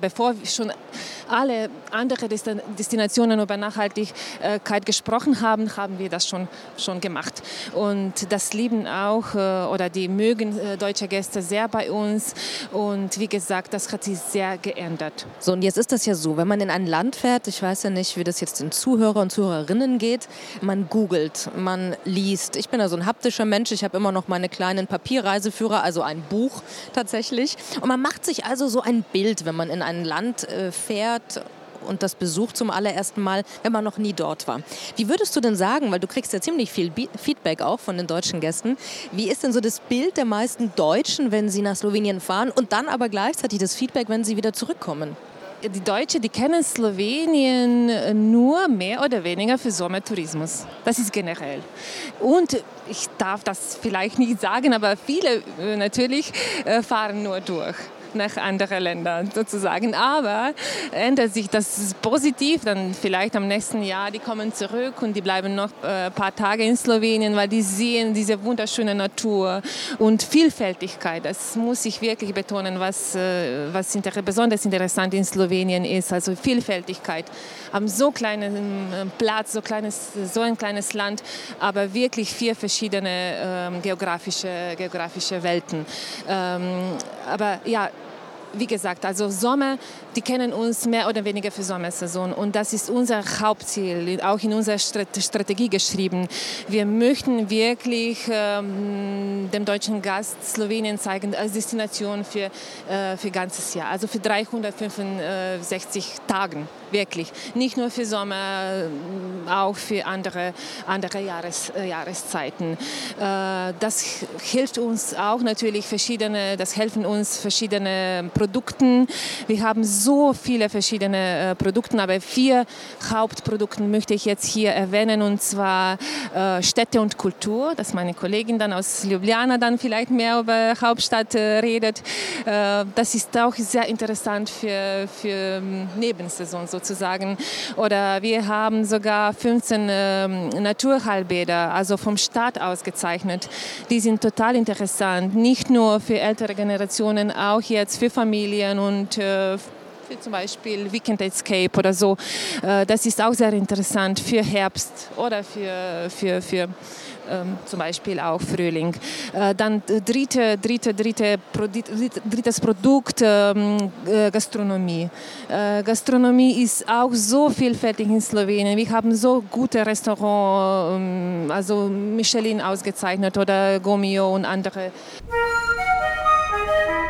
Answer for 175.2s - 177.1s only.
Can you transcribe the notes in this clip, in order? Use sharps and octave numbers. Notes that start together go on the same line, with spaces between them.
A#4
F6
F#5
D#5
D#6
G#4
D#5
E4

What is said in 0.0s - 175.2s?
Bevor schon alle anderen Destinationen über Nachhaltigkeit gesprochen haben, haben wir das schon, schon gemacht. Und das lieben auch äh, oder die mögen äh, deutsche Gäste sehr bei uns. Und wie gesagt, das hat sich sehr geändert. So, und jetzt ist das ja so, wenn man in ein Land fährt, ich weiß ja nicht, wie das jetzt den Zuhörer und Zuhörerinnen geht, man googelt, man liest. Ich bin ja so ein haptischer Mensch, ich habe immer noch meine kleinen Papierreiseführer, also ein Buch tatsächlich. Und man macht sich also so ein Bild, wenn man in ein Land äh, fährt und das besucht zum allerersten Mal, wenn man noch nie dort war. Wie würdest du denn sagen, weil du kriegst ja ziemlich viel Feedback auch von den deutschen Gästen, wie ist denn so das Bild der meisten Deutschen, wenn sie nach Slowenien fahren und dann aber gleichzeitig das Feedback, wenn sie wieder zurückkommen? Die Deutschen, die kennen Slowenien nur mehr oder weniger für Sommertourismus. Das ist generell. Und ich darf das vielleicht nicht sagen, aber viele äh, natürlich äh, fahren nur durch nach anderen Ländern sozusagen. Aber ändert sich das positiv, dann vielleicht am nächsten Jahr, die kommen zurück und die bleiben noch ein äh, paar Tage in Slowenien, weil die sehen diese wunderschöne Natur und Vielfältigkeit. Das muss ich wirklich betonen, was, äh, was inter besonders interessant in Slowenien ist. Also Vielfältigkeit. Haben so kleinen äh, Platz, so, kleines, so ein kleines Land, aber wirklich vier verschiedene ähm, geografische, geografische Welten. Ähm, aber ja, wie gesagt, also Sommer, die kennen uns mehr oder weniger für Sommersaison und das ist unser Hauptziel, auch in unserer Strategie geschrieben. Wir möchten wirklich ähm, dem deutschen Gast Slowenien zeigen als Destination für, äh, für ganzes Jahr, also für 365 Tagen, wirklich. Nicht nur für Sommer, auch für andere, andere Jahres, äh, Jahreszeiten. Äh, das hilft uns auch natürlich verschiedene, das helfen uns verschiedene Produkten. Wir haben so viele verschiedene äh, Produkte, aber vier Hauptprodukte möchte ich jetzt hier erwähnen und zwar äh, Städte und Kultur, dass meine Kollegin dann aus Ljubljana dann vielleicht mehr über Hauptstadt äh, redet. Äh, das ist auch sehr interessant für, für ähm, Nebensaison sozusagen. Oder wir haben sogar 15 ähm, Naturheilbäder, also vom Staat ausgezeichnet. Die sind total interessant, nicht nur für ältere Generationen, auch jetzt für Familien Familien und äh, für zum Beispiel Weekend Escape oder so. Äh, das ist auch sehr interessant für Herbst oder für, für, für ähm, zum Beispiel auch Frühling. Äh, dann dritte, dritte, dritte, drittes Produkt, ähm, äh, Gastronomie. Äh, Gastronomie ist auch so vielfältig in Slowenien. Wir haben so gute Restaurants, ähm, also Michelin ausgezeichnet oder Gomio und andere